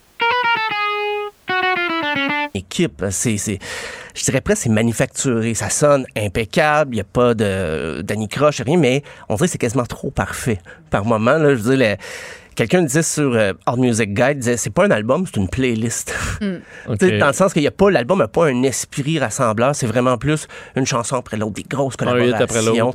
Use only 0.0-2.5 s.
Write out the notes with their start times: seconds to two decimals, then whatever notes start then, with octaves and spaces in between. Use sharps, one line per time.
0.21 A#4
0.31 B4
0.44 A#4
0.56 A4
0.71 G#4
1.49 F#4
1.63 F#4
1.76 F4
1.89 E4
2.03 D4
2.16 C#4
2.29 D4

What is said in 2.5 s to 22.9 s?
équipe. C'est je dirais presque c'est manufacturé. Ça sonne impeccable. Il n'y a pas de d'anicroche rien. Mais on dirait que c'est quasiment trop parfait par moment. Là, je veux dire Quelqu'un disait sur euh, Art Music Guide, disait c'est pas un album, c'est une playlist. Sais, Dans le sens qu'il y a pas, l'album n'a pas un esprit rassembleur, c'est vraiment plus une chanson après l'autre, des grosses Un collaborations. hit après l'autre,